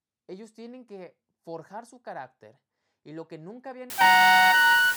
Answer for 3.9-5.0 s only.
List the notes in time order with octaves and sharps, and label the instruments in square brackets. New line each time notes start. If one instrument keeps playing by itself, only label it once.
[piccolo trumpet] F#5 [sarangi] A#5
[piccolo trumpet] F#6